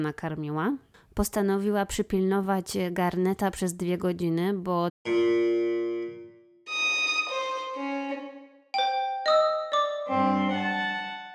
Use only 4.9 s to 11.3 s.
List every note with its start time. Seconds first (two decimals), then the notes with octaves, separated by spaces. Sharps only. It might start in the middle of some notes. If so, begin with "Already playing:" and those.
5.06 A#2
6.70 D#6
7.29 C5
7.76 C#4
8.74 C5 G5
9.26 D#5 D#6 E6
9.72 D5 D6
10.07 G2 C4
10.51 F#5 A5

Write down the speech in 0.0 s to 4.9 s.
nakarmiła. Postanowiła przypilnować garneta przez dwie godziny, bo